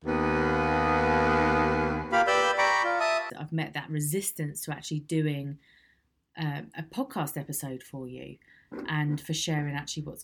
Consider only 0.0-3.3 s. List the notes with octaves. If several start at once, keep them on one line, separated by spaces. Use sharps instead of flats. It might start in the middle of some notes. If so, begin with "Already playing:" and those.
D#2 B3
A#3 F4 G4 F5 B5
G4 B4 D5 B5 E6 G6
D5 G5 A#5 B5 C#6
F4
E5 A5 D#6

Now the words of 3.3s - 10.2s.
that I've met that resistance to actually doing uh, a podcast episode for you and for sharing actually what's